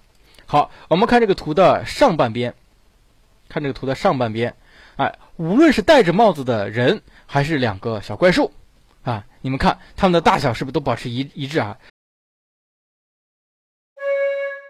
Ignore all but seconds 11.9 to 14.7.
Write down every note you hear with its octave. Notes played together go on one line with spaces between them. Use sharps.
C#5